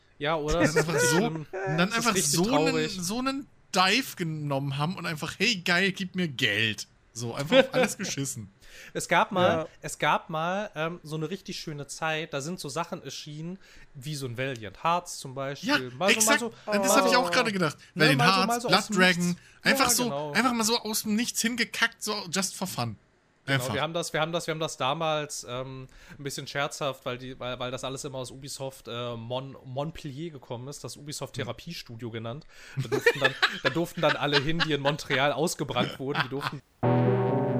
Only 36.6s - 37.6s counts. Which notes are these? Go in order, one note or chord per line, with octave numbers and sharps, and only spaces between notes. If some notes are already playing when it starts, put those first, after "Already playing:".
E2 B2
G3
C#3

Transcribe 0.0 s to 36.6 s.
Ja, oder? Dann einfach so, dann einfach so einen, so einen Dive genommen haben und einfach, hey geil, gib mir Geld. So, einfach auf alles geschissen. Es gab mal, ja. es gab mal ähm, so eine richtig schöne Zeit, da sind so Sachen erschienen, wie so ein Valiant Hearts zum Beispiel. Ja, mal exakt. So, mal so, das habe ich auch gerade gedacht. Ne, Valiant Hearts, so, Blood Dragon, einfach ja, so, genau. einfach mal so aus dem Nichts hingekackt, so just for fun. Genau, wir haben das, wir haben das, wir haben das damals ähm, ein bisschen scherzhaft, weil, die, weil, weil das alles immer aus Ubisoft äh, Mon, Montpellier gekommen ist, das Ubisoft Therapiestudio genannt. Da durften, dann, da durften dann alle hin, die in Montreal ausgebrannt wurden, die durften